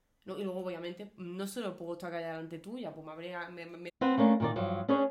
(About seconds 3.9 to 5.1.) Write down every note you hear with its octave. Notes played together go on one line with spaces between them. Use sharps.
C4 B4 F#5
A3 A#3 C#4 D4
A#2 D#3 D5
G2 F3 F#3
C#4 D4 G#4 B4 C#5